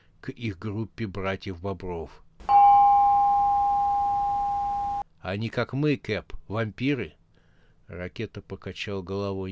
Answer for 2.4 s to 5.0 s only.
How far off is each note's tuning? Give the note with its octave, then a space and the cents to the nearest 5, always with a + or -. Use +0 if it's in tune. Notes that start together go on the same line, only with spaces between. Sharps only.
G#5 -45 C6 +10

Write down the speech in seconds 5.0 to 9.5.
«Они, как мы, Кэп, вампиры?» Ракета покачал головой.